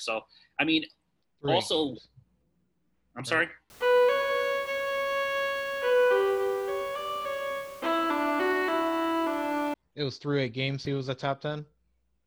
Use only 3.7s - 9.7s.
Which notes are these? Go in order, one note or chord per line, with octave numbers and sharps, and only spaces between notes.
B4
C#5
C#5
B4
G4
G4
C#5
D5
C#5
E4
D4
F#4
E4
D4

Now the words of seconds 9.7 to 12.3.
It was through eight games. He was a top ten.